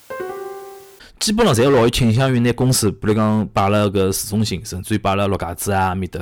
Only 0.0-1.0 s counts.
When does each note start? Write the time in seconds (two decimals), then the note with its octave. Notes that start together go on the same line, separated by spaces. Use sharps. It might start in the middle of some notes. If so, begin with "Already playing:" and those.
0.10 C5
0.20 F#4
0.29 G4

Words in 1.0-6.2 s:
基本上侪老倾向于拿公司，比如讲摆辣搿市中心，甚至于摆辣陆家嘴啊面搭。